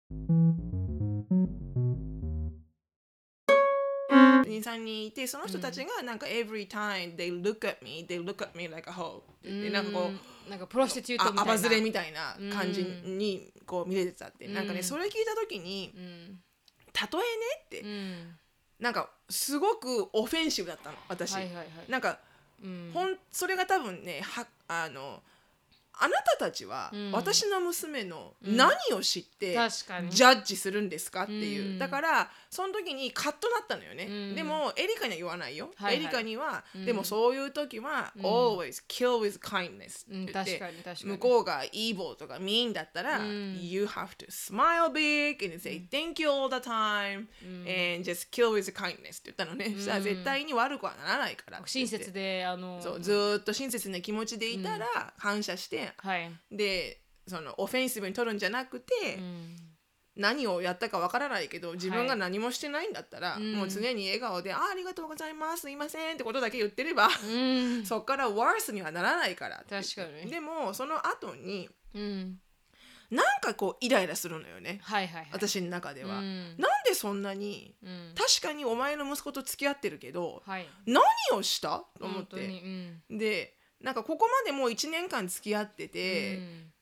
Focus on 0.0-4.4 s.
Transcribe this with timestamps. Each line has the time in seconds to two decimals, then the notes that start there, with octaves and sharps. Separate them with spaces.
0.10 G#1
0.29 E3
0.58 A#1
0.72 F#2
0.88 D2
1.00 G#2
1.31 F#3
1.45 G1
1.60 F#1
1.76 B2
1.94 G#1
2.22 D#2
3.49 C#5
4.10 C4 C#4